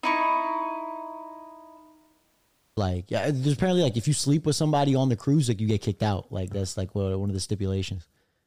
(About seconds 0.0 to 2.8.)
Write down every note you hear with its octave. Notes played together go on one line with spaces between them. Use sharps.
D#4 E4 C#6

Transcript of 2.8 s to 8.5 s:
Like yeah, there's apparently like if you sleep with somebody on the cruise, like you get kicked out. Like that's like one one of the stipulations.